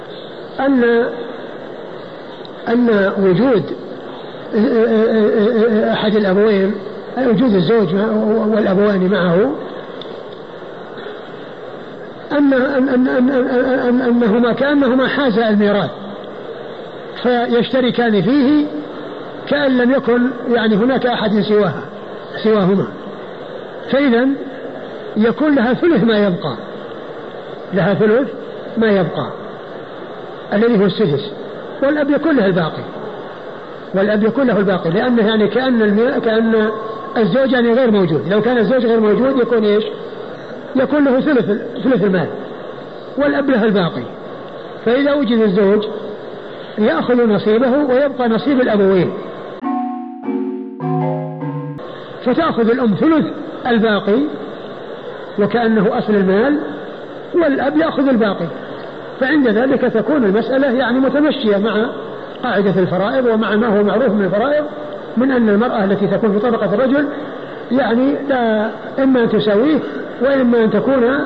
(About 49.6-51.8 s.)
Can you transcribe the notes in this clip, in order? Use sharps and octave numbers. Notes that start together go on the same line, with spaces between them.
B3 C#4 E4 F#5
A3 C4 C#4 F#4 A#4
D#3 C4 F#4 F#5 C6
C5 D#5 G#5 A5
D3 C#4 D4 B4